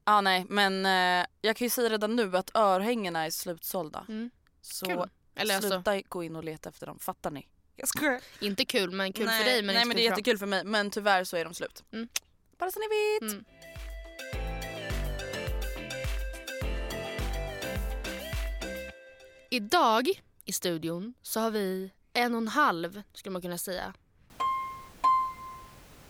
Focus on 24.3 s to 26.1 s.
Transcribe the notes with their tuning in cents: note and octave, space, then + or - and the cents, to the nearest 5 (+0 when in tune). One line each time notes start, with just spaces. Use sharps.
C6 +20
C6 -5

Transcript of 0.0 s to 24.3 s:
Ja nej men eh, jag kan ju säga redan nu att örhängena är slutsålda. Så Mm. Kul. Eller alltså- sluta gå in och leta efter dem, fattar ni? Jag skojar. Inte kul men kul nej, för dig men Nej men det är jättekul för mig men tyvärr så är de slut. Mm. Bara så ni vet. Mm. Idag i studion så har vi en och en halv, skulle man kunna säga,